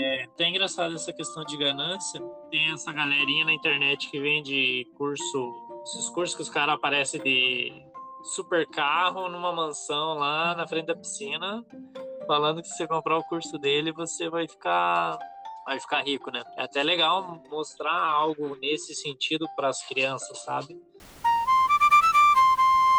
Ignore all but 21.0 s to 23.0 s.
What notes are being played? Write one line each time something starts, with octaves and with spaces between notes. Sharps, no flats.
A#5
C6
D6
D6
D6
E6
D6
C6
C6